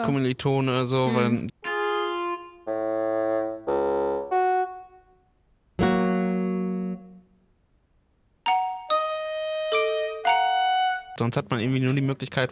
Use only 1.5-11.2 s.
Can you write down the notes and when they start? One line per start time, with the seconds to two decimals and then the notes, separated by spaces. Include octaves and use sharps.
1.65 F4 G#4
2.67 A2
3.67 C#2
4.31 F#4
5.79 F#3 A#3 F#4
8.46 F#5 A#5
8.90 D#5 D#6
9.72 A4 D6 D7
10.25 F5 F#5 A#5 C#7